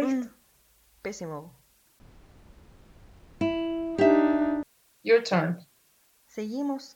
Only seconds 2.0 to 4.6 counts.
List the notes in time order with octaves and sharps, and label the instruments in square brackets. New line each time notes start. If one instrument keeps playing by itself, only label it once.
[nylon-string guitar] E4
[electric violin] D4 D#4 [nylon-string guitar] G4 E5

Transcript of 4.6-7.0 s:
Your turn. Seguimos